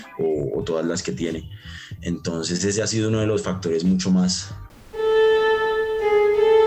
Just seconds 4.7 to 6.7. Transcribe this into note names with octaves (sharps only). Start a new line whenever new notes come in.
A4
G#4
A4